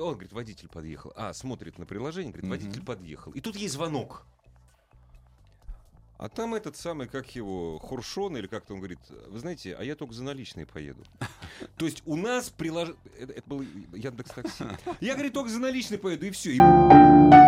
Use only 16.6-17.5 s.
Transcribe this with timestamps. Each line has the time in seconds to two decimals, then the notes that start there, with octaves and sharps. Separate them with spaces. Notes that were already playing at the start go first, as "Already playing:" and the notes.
Already playing: D2 F3 G5
16.90 D3 G5
17.32 F#5